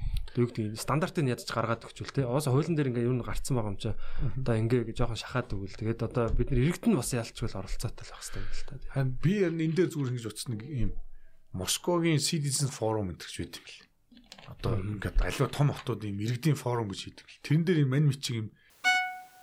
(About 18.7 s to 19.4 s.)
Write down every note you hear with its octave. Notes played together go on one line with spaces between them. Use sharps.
F#5